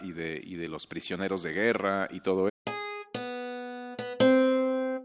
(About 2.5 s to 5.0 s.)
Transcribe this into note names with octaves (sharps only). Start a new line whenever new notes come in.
G#4
B3
B3
C4